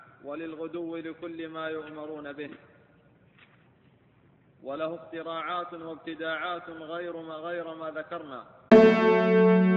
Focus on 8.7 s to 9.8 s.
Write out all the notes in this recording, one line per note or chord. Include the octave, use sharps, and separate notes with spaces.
F#3 A3